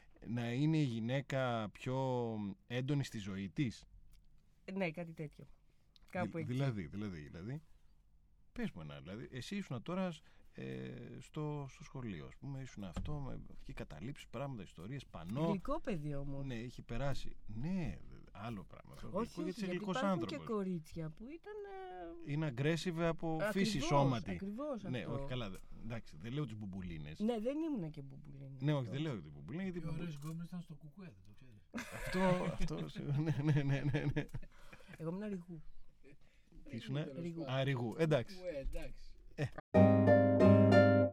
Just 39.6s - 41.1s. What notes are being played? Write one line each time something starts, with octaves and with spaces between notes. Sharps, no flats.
G#2 G3 C4 D#5 G5
D5 F5
G#2 G3 C4 C5 D#5
D5 F5